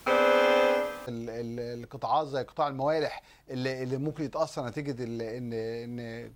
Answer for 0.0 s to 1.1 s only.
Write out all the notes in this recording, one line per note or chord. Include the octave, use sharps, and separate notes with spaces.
B3 C4 D4 G#4 C5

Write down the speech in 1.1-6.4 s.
ال- ال- القطاعات زي قطاع الموالح اللي, اللي ممكن يتأثر نتيجة ان إن